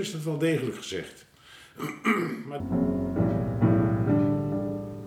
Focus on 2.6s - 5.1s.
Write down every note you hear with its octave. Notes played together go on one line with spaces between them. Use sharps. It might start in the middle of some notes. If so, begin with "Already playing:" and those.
Already playing: F#1 F#2 F#3 C4
F#1 F#2 F#3 C4
B1 A2 E3 G3
B1 A2 E3 G3
D3 G3 D4
D3 G3 D4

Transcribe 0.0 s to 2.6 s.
is dat wel degelijk gezegd. maar